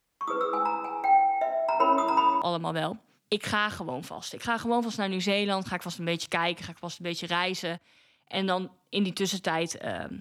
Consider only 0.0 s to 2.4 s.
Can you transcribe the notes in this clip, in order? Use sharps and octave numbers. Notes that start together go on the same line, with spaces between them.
C#6
E4 G#4 B4 D#6
E6
G#5
A#5
G#5
G5
E5
A#5
C#4 E4 A#4 C#5 B5
D#6
A#5
B5